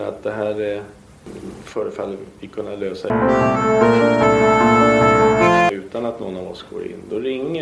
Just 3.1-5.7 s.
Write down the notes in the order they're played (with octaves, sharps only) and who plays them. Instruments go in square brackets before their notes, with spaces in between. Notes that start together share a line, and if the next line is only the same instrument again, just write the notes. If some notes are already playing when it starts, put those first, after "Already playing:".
Already playing: [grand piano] C2 A#2 A3
C4
[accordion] G4
[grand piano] C2
[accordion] A4
[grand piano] A3
[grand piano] A#2 [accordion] A#4
[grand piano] D4
[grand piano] C2 [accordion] A4
[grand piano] A3
A#2
D4
C2
A3
[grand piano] F3 [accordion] F4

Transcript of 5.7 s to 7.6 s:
utan att någon av oss går in. Då ringer